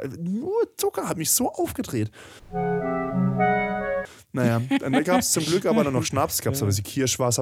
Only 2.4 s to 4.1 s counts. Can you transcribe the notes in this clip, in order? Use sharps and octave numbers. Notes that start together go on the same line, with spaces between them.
C#3 F3 G#4 F#5
C4 G4 E5
C3 F#3
G3 G#4 D#5 F#5
C#5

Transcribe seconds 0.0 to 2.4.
Nur Zucker hat mich so aufgedreht.